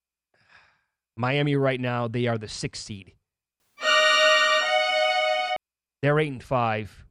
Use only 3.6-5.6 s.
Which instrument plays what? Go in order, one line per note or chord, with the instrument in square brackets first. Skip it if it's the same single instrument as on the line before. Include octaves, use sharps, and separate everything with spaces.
[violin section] D#5 D6 F6 F#6 A#6
D#5 F#5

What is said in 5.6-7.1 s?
They're eight and five.